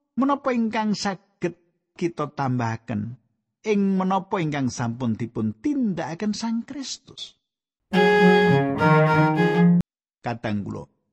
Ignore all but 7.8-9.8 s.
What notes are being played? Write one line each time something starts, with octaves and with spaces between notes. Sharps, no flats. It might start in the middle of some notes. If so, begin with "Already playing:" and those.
F#3 G#4
F#3
C#3
D#3 A#4
A#4
F3 G#4